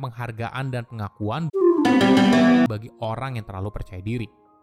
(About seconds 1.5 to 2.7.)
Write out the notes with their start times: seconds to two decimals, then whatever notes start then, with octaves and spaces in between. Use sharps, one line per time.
1.54 G4
1.61 F4
1.70 E4
1.78 D4
1.85 B3 C4
2.01 G3 C4
2.17 G3 B3
2.33 E3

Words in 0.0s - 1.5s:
penghargaan dan pengakuan